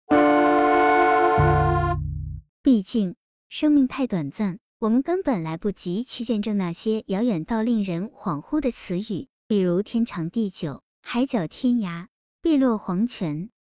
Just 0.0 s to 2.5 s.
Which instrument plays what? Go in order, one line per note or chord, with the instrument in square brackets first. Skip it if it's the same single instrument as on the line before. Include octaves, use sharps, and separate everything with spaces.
[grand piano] D4 [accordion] F4 [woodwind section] A4 F#5
[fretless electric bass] A1 E2 D3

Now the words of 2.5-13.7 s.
毕竟生命太短暂，我们根本来不及去见证那些遥远到令人恍惚的词语，比如天长地久、海角天涯、碧落黄泉、